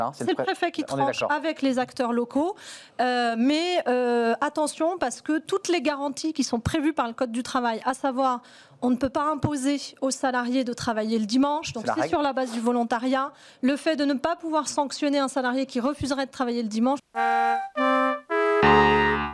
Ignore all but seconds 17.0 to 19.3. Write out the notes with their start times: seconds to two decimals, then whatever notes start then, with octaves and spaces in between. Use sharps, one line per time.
17.16 A#3 G5
17.77 C4 D5
18.30 E4 G#4
18.62 D2 A#5 C6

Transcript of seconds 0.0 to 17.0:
hein, c'est le préfet qui tranche avec les acteurs locaux. Euh, mais euh, attention, parce que toutes les garanties qui sont prévues par le Code du travail, à savoir on ne peut pas imposer aux salariés de travailler le dimanche, donc C'est sur la base du volontariat. Le fait de ne pas pouvoir sanctionner un salarié qui refuserait de travailler le dimanche,